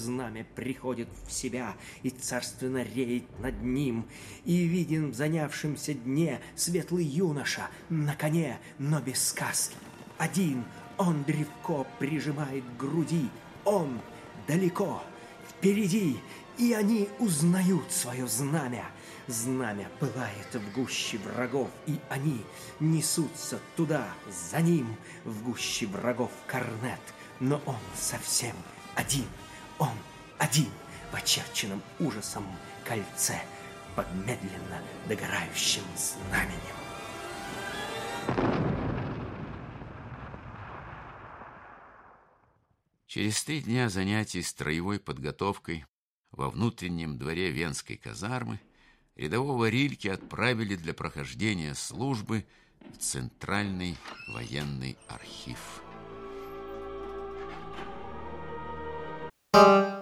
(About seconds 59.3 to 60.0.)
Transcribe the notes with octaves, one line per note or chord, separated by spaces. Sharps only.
G3 G#3